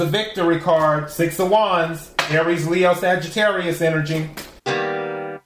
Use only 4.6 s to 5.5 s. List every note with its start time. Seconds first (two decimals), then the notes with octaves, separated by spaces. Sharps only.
4.66 D#3 G3 A#3 B3 G4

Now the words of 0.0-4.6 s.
a victory card, Six of Wands, Aries, Leo, Sagittarius energy.